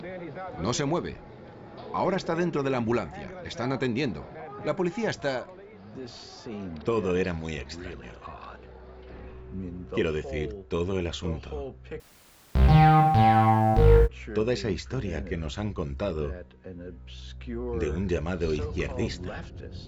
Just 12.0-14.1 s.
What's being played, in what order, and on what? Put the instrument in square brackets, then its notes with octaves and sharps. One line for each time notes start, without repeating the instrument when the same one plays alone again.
[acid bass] C2
[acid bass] D#3 [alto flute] G5
[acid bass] A2
[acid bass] G#1 [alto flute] A#4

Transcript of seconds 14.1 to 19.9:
toda esa historia que nos han contado de un llamado izquierdista,